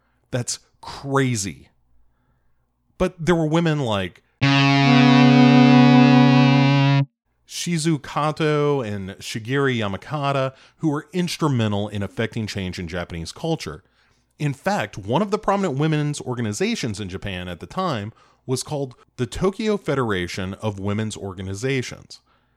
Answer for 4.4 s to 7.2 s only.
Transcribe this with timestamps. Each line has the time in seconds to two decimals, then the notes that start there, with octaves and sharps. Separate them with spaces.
4.42 C#3
4.81 B3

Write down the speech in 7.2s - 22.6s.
Shizu Kato and Shigeru Yamakata who were instrumental in affecting change in Japanese culture. In fact, one of the prominent women's organizations in Japan at the time was called the Tokyo Federation of Women's Organizations.